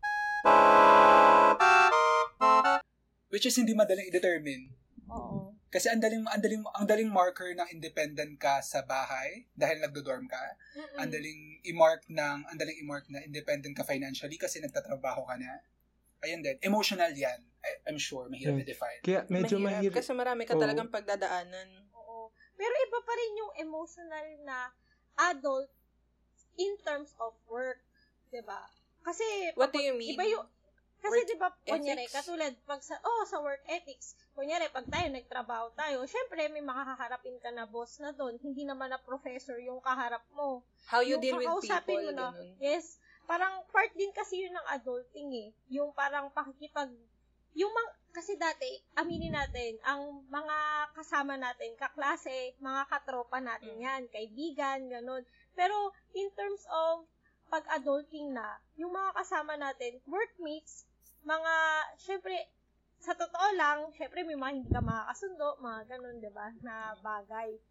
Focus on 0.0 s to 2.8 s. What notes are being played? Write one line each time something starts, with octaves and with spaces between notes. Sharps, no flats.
G#5
G#3 C#4 D4 E4 B4 C5
F#4 G4 F5 A5 D6 E6
A#4 D#5 C6 D6
A3 C4 C6 E6
C#4 F#5 A5 E6 F6